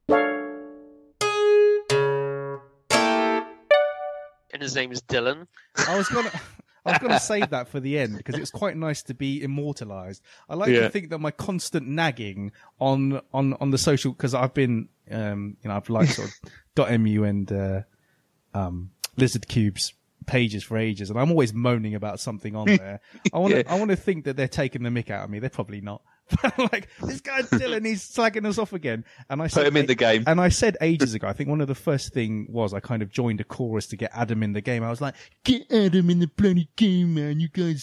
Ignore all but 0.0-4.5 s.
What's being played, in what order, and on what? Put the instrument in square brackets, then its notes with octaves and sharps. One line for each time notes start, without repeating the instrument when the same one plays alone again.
[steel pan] D4 A4 C#5 F5
[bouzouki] G#4
C#3
A3 A#3 E4 G4
[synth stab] D5 F#5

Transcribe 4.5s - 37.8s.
and his name is Dylan. I was gonna, I was gonna save that for the end because it's quite nice to be immortalized. I like Yeah. to think that my constant nagging on on on the social because I've been, um, you know, I've liked sort of dot mu and uh, um, Lizardcube's pages for ages, and I'm always moaning about something on there. I want to, Yeah. I want to think that they're taking the mick out of me. They're probably not. But like this guy Dylan, he's slagging us off again, and I Put him in the game. and I said ages ago, I think one of the first thing was I kind of joined a chorus to get Adam in the game. I was like, get Adam in the bloody game, man. You guys